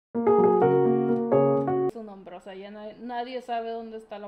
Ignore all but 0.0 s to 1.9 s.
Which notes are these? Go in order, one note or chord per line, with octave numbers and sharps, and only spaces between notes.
A#3
G#4
F#3
G#4
C#3 F#4 A#4
A#3
A#3
C#3 G#4 C#5
C#3
F#4